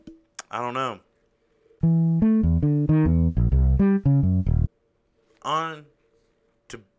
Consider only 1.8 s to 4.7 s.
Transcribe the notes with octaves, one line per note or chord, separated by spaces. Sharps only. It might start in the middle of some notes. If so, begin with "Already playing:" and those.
E3
A3
E2
D3
D#3
E2
A#1
C2
G3
C#3
F#2
D#1